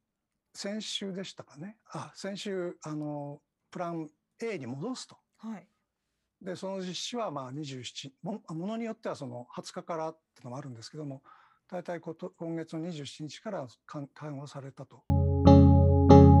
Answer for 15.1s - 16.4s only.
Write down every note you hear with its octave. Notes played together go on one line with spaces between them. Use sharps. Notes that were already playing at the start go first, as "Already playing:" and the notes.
Already playing: F2 C#3 G#3 C#4 G#4
F2 C#3 G#3 C#4 G#4
F2 C#3 G#3 C#4 G#4